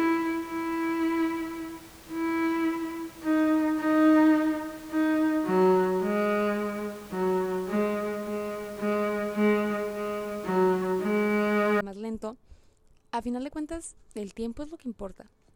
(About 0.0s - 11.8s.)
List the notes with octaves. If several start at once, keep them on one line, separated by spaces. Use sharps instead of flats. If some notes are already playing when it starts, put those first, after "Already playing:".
Already playing: E4
E4
E4
D#4
D#4
D#4
F#3
G#3
F#3
G#3
G#3
G#3
G#3
G#3
F#3
G#3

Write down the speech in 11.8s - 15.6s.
más lento. A final de cuentas, el tiempo es lo que importa.